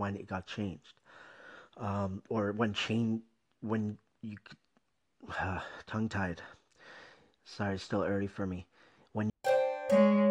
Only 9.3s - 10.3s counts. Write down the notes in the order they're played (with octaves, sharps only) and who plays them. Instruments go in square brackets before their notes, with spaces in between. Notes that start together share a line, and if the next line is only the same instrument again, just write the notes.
[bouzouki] D4 C5 G5
[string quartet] G#3 [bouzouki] C#5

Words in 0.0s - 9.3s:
when it got changed, um, or when change, when you, uh, tongue tied. Sorry, still early for me. When